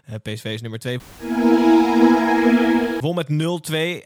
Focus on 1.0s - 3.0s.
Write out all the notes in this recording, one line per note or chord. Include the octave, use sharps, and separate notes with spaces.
A#3 B3 E4 A#4 G#5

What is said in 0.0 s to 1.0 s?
PSV is nummer 2.